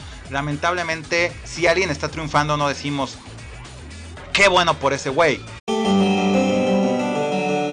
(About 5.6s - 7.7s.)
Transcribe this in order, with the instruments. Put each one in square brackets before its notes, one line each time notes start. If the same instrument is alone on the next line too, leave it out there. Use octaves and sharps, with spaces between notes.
[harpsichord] A3 G4
G2 G4
F#3
G2
C4
B2
G3
B2
D4
D3
F#3
D3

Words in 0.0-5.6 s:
lamentablemente, si alguien está triunfando, no decimos, qué bueno por ese güey,